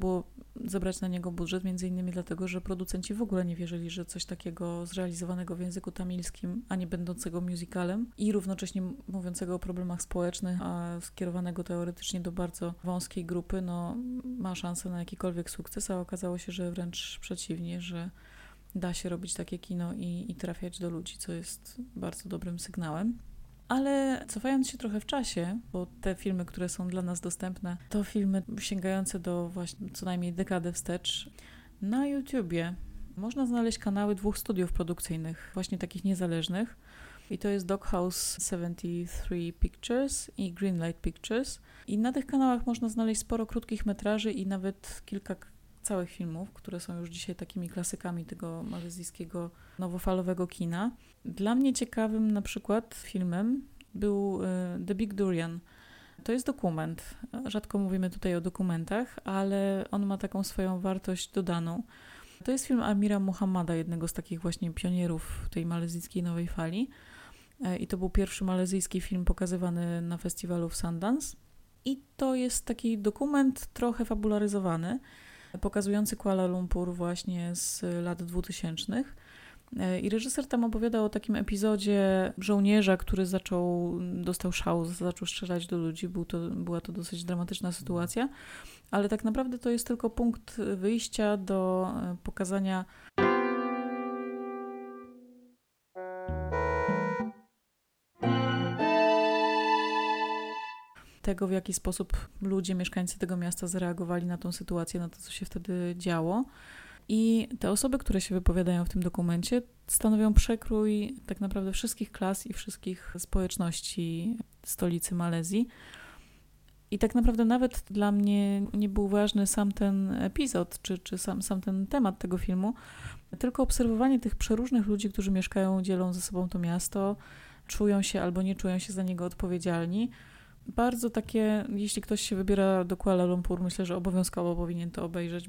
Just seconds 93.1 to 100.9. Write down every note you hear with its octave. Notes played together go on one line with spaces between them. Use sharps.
B3 C4 F4 G4
F#3
D#2
A2 A#4 B4
E3 G3 A3
A3 G4
A#2 F3 C4 G5 F#6
A3 D#4 A5 B5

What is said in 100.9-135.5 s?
tego, w jaki sposób ludzie, mieszkańcy tego miasta zareagowali na tą sytuację, na to, co się wtedy działo. I te osoby, które się wypowiadają w tym dokumencie, stanowią przekrój tak naprawdę wszystkich klas i wszystkich społeczności stolicy Malezji. I tak naprawdę nawet dla mnie nie był ważny sam ten epizod, czy, czy sam, sam ten temat tego filmu, tylko obserwowanie tych przeróżnych ludzi, którzy mieszkają, dzielą ze sobą to miasto, czują się albo nie czują się za niego odpowiedzialni. Bardzo takie, jeśli ktoś się wybiera do Kuala Lumpur, myślę, że obowiązkowo powinien to obejrzeć,